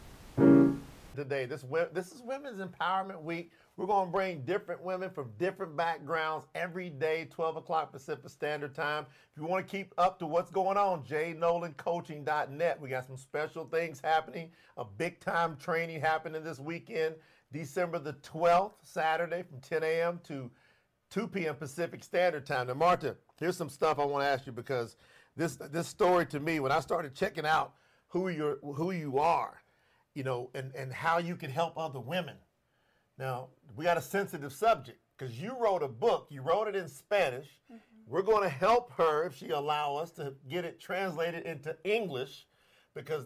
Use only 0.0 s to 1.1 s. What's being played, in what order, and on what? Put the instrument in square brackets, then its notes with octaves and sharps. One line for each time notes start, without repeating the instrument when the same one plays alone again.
[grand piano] C#3 E3 G3 A#3 C#4